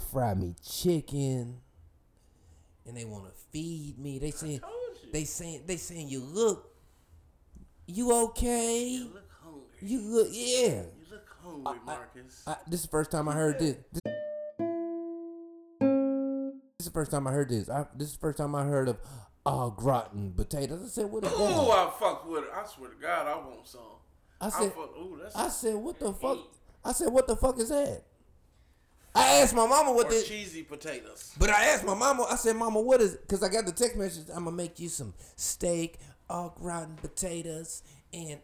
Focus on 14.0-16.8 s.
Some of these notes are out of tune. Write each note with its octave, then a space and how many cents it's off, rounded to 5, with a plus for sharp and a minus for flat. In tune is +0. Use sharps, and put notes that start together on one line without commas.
D5 +40
E4 +35
C#4 -45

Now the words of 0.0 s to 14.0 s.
fry me chicken, and they want to feed me. They saying, they saying, they saying, you look, you okay? You look hungry. You look, yeah. You look hungry, Marcus. I, this is the first time I heard this. This